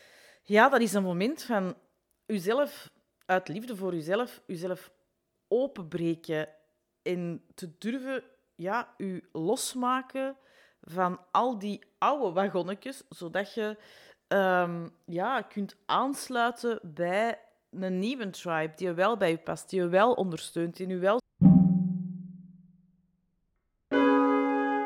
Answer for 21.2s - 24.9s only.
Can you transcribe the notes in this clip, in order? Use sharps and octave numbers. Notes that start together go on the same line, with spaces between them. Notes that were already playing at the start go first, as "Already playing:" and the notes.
E3 F#3 C4
C#4 G#4 B4